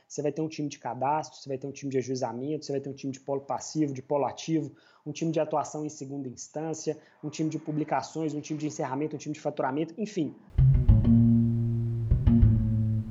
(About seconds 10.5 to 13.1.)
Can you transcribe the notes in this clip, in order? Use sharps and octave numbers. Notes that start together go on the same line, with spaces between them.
C3
B2
A2
A#2
B2
A#2
A2